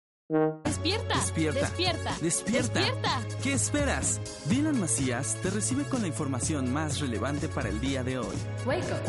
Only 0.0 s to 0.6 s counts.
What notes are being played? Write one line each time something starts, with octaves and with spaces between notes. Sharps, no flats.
D#3